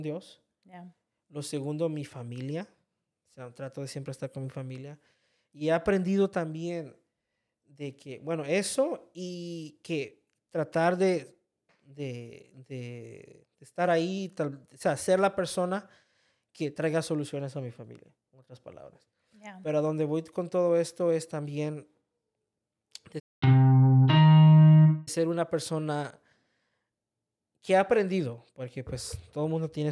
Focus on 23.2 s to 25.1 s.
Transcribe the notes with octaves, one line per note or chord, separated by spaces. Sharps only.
C3
D#3 D#4